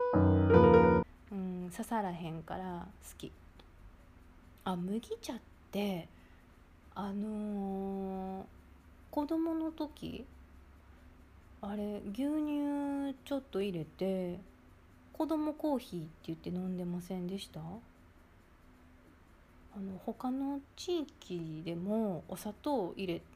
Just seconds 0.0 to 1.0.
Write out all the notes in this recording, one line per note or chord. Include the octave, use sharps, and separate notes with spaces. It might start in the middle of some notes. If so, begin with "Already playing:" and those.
Already playing: B4
F#2 D#3
A#4
D#2 C#3 F3 B4
A#4
A#4
B4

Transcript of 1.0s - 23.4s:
うん、刺さらへんから好き。あ麦茶ってあのー子供の時あれ牛乳ちょっと入れて子供コーヒーって言って飲んでませんでした？あの他の地域でもお砂糖入れ